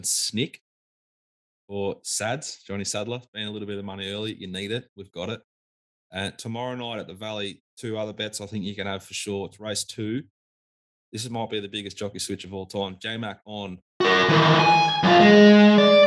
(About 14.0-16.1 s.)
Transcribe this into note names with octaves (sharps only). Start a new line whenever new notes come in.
F#4 A#4
D#3 E3
G#5
F#2 F4
G#3
D5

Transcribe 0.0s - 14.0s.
Snick or Sads, Johnny Sadler, being a little bit of money early. You need it. We've got it. And tomorrow night at the Valley, two other bets I think you can have for sure. It's race two. This might be the biggest jockey switch of all time. J Mac on